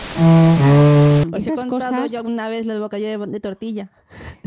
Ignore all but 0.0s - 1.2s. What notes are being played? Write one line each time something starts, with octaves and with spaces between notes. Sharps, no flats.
E3
D3